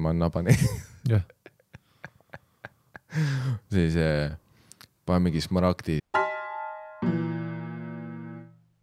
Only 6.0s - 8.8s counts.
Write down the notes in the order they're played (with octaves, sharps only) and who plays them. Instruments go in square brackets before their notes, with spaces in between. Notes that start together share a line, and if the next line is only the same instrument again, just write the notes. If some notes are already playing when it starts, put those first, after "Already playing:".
[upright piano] D#5 G#5 A5 C6 F6 B6
A#2 E3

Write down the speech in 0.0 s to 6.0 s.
ma naban jah, sellise, panen mingi smaragdi